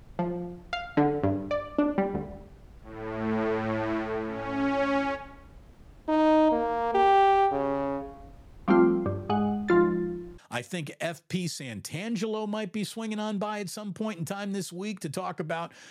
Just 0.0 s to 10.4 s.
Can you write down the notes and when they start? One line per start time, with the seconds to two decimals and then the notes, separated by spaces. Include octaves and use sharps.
0.19 F3
0.73 F5
0.97 D3
1.23 G2
1.51 D5
1.78 D4
1.98 G3
2.14 D2
2.81 A2
4.24 C#4
6.08 D#4
6.52 A#3
6.94 G4
7.52 C#3
8.68 F3 G3 A3 C4 F4
9.06 G2
9.29 G#2 G#3 F#5
9.68 G#1 F3 F4 A6